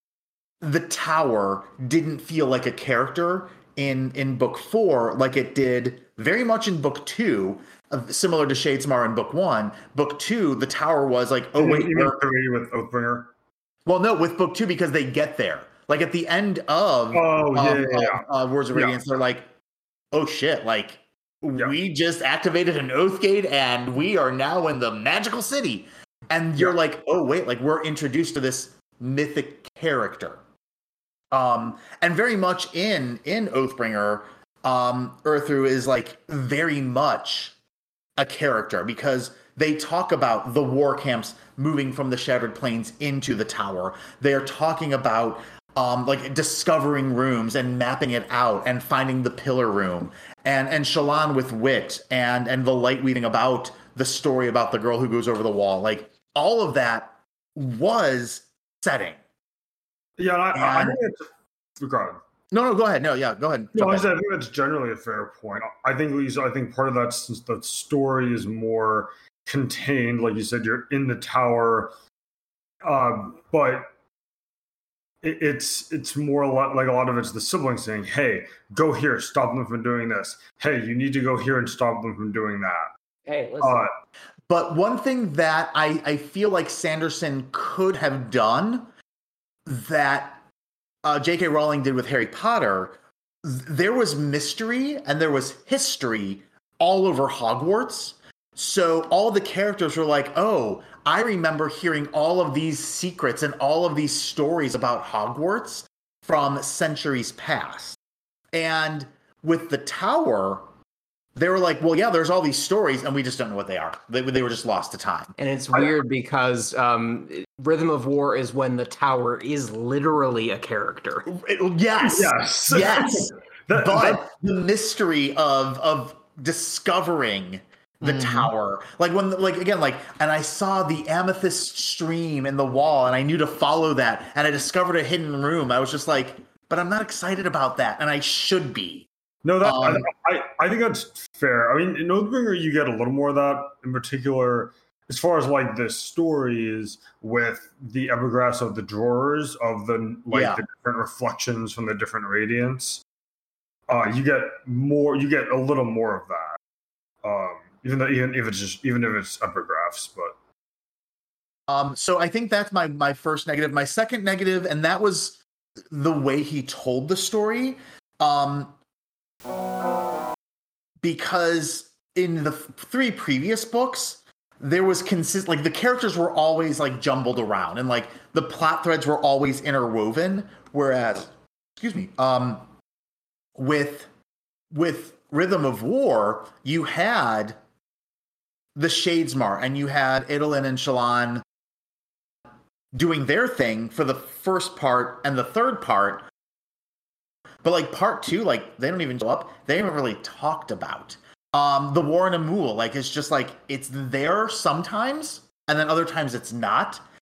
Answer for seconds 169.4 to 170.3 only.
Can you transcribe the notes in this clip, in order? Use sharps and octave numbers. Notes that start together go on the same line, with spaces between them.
B2 F#3
F#5
F3 B3 E5
D#5
D#3 A#4 G5 B5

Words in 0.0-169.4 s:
the tower didn't feel like a character in in book four like it did very much in book two uh, similar to shadesmar in book one book two the tower was like oh wait even we're- three with Oathbringer. well no with book two because they get there like at the end of Oh yeah, of, yeah, yeah. uh, words of Yeah. radiance they're like oh shit like Yeah. we just activated an oath gate and we are now in the magical city and you're Yeah. like oh wait like we're introduced to this mythic character um and very much in in oathbringer um Urithiru is like very much a character because they talk about the war camps moving from the shattered plains into the tower. They are talking about um, like discovering rooms and mapping it out and finding the pillar room and and Shallan with wit and and the light weaving about the story about the girl who goes over the wall. Like all of that was setting Yeah, I, I And- think it's regardless. no no go ahead no yeah go ahead No, I said I think that's generally a fair point. I think Lisa, I think part of that since the story is more contained, like you said, you're in the tower, um, but it, it's it's more a lot like a lot of it's the siblings saying, "Hey, go here, stop them from doing this. Hey, you need to go here and stop them from doing that." Hey, listen. Uh, But one thing that I, I feel like Sanderson could have done that uh, J.K. Rowling did with Harry Potter, th- there was mystery and there was history all over Hogwarts. So all the characters were like, oh, I remember hearing all of these secrets and all of these stories about Hogwarts from centuries past. And with the tower, they were like, well, yeah, there's all these stories, and we just don't know what they are. They, they were just lost to time. and it's weird because um, Rhythm of War is when the tower is literally a character. It- yes, yes, yes. That- but that- the mystery of of discovering the Mhm. tower, like when, like again, like, and I saw the amethyst stream in the wall, and I knew to follow that, and I discovered a hidden room. I was just like, but I'm not excited about that, and I should be. No, that Um, I, I think that's fair. I mean, in Oathbringer, you get a little more of that. In particular, as far as like the stories with the epigraphs of the drawers of the like Yeah. the different reflections from the different radiants. Uh, you get more. You get a little more of that. Um, even though even if it's just even if it's epigraphs, but Um, so I think that's my my first negative. My second negative, and that was the way he told the story. Um,